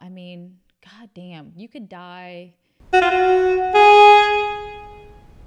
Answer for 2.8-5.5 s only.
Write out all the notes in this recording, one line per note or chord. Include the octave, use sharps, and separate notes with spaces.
F#4
F4
F#4
G#4